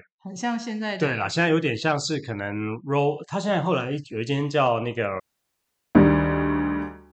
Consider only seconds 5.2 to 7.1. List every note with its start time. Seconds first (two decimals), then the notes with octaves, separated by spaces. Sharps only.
5.95 D2 D#3 G3